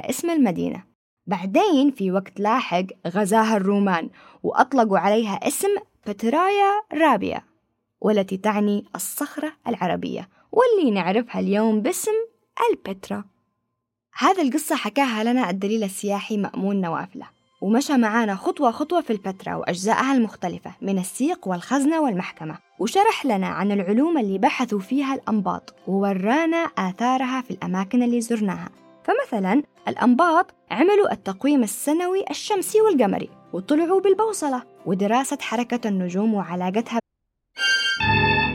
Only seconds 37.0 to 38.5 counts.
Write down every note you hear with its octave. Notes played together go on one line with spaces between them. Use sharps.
F6 G6 C#7
D2 G#2 B2 A5